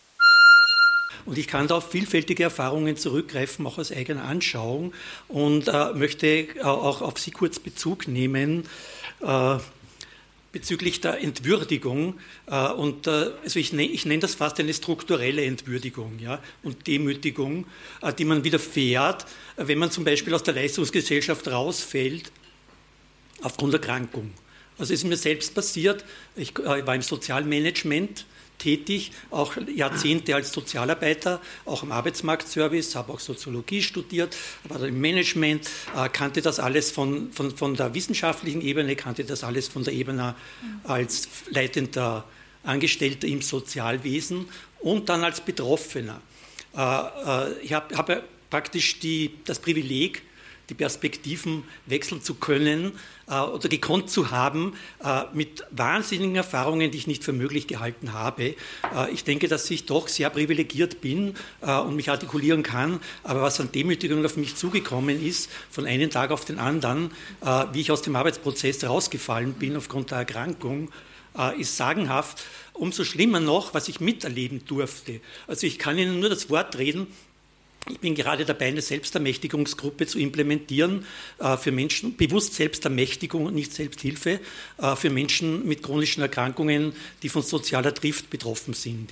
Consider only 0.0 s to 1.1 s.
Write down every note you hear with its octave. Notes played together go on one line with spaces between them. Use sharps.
F6